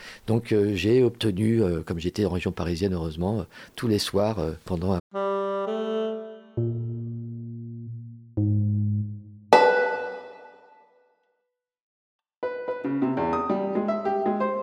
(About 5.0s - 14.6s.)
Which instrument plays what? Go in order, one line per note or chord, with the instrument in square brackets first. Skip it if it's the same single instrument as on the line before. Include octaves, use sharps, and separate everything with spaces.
[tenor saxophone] G3
A3
[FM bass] A#2
G#2
[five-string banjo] B4 [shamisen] A5
[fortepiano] B4
B4
C#3
C3
E2
D#6
G3
G#3
E5
G4
G#3
C5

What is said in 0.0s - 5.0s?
Donc, euh, j'ai obtenu, comme j'étais en région parisienne, heureusement, tous les soirs pendant un